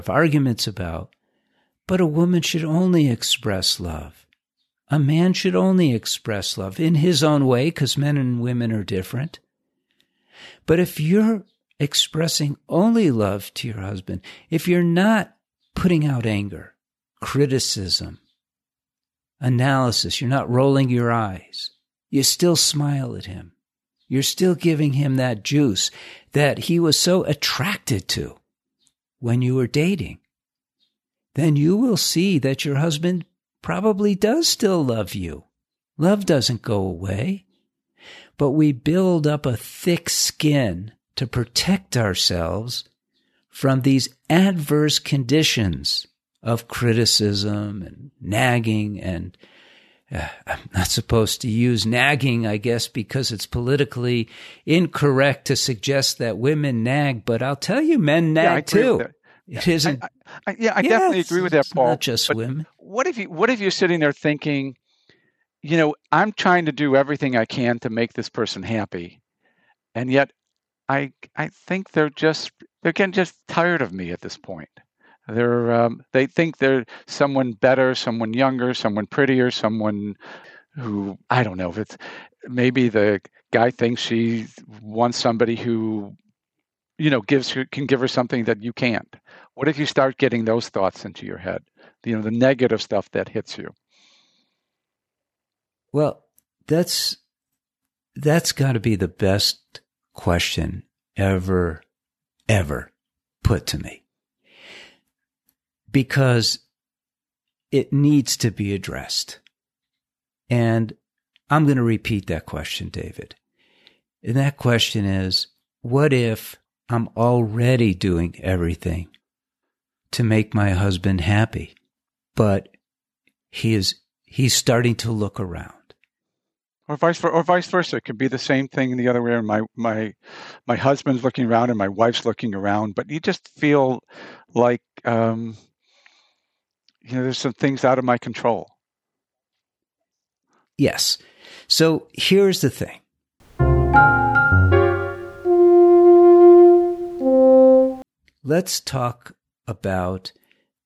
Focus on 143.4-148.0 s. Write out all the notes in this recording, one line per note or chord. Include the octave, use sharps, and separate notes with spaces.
C#2 C3 F4
A#2 D3 C4 G#5 F6
F6
F#2
F4 G4 C#5
F4
C4